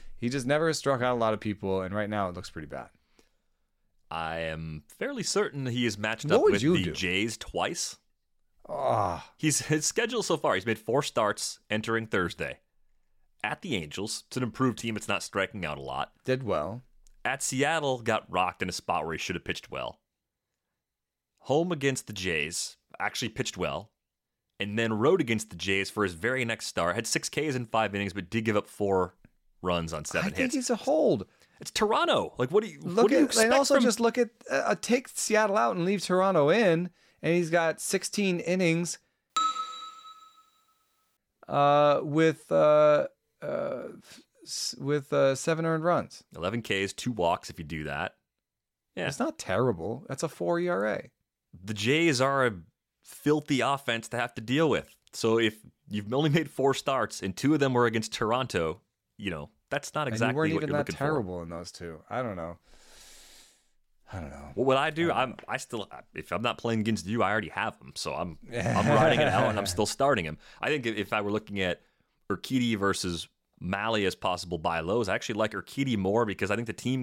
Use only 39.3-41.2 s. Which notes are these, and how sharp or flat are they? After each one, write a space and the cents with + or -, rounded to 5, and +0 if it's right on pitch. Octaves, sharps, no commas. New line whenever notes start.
E6 -35